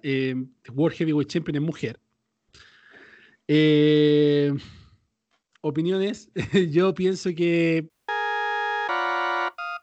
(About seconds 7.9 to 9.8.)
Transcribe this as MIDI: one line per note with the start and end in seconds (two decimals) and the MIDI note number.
8.08 8.87 68
8.08 8.87 70
8.08 8.87 80
8.89 9.48 65
8.89 9.48 73
8.89 9.48 74
8.89 9.48 78
8.89 9.48 82
8.89 9.48 83
9.58 9.77 77
9.58 9.77 87